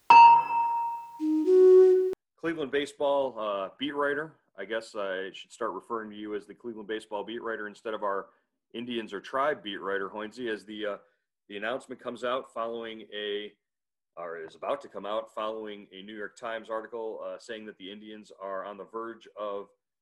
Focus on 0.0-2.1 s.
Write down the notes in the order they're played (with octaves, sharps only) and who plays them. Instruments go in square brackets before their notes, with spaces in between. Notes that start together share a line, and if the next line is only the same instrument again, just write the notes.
[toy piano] A#5
[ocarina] D#4
F#4